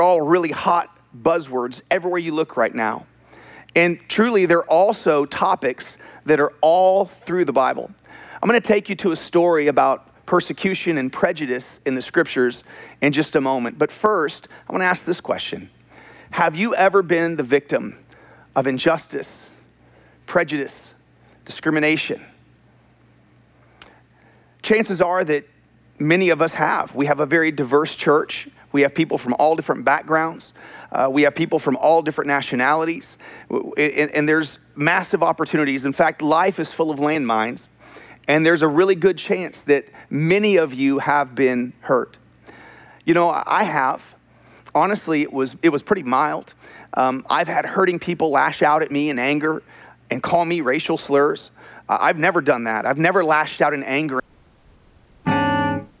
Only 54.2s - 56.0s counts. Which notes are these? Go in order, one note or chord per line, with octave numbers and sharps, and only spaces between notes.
E2 G#2 C#4 D4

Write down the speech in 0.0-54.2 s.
all really hot buzzwords everywhere you look right now. And truly, they're also topics that are all through the Bible. I'm going to take you to a story about persecution and prejudice in the scriptures in just a moment. But first, I want to ask this question Have you ever been the victim of injustice prejudice, discrimination. Chances are that many of us have. We have a very diverse church. We have people from all different backgrounds. Uh, we have people from all different nationalities. And, and there's massive opportunities. In fact, life is full of landmines. And there's a really good chance that many of you have been hurt. You know, I have. Honestly, it was, it was pretty mild. Um, I've had hurting people lash out at me in anger and call me racial slurs. Uh, I've never done that. I've never lashed out in anger